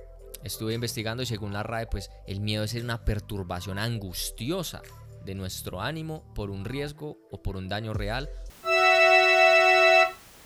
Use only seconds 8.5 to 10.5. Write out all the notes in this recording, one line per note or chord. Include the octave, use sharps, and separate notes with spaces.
F#4 E5 E6